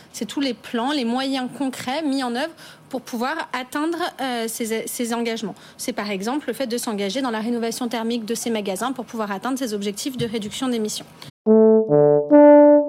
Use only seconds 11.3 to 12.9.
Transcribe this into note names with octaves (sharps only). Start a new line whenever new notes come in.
A3
D3
D4